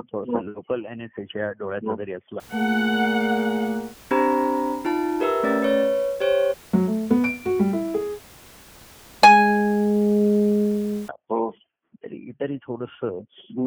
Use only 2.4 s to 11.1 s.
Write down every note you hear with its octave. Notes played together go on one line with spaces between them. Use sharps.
A#2 A3 A#3 G#4 F#5
C4 D4 G4 C5 A#5 B5
D#4 F4 A5
G4 A#4 B4 E5 E6
A3 C#4 D5 A6
B4 C#5
G4 C5 C#5
F#3
A3
B3
D7
F#4
G3
E4
G#4
G#3 G#5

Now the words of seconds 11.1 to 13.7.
हो. तरी इतरही थोडस